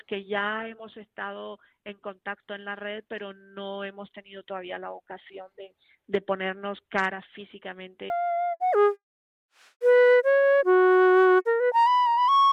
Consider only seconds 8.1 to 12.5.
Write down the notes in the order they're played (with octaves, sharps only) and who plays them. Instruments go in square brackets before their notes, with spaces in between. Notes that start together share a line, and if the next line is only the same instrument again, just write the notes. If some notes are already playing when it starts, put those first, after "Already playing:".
Already playing: [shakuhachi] F5
F#5
G#4
B4
C#5
F#4
A#4
B4
A#5
B5
A#5
B5
C#6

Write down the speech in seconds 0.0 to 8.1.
que ya hemos estado en contacto en la red, pero no hemos tenido todavía la ocasión de, de ponernos caras físicamente